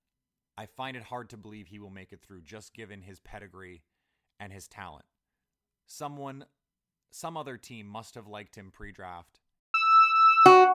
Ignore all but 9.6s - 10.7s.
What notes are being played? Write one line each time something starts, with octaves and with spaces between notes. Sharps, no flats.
E6
F#4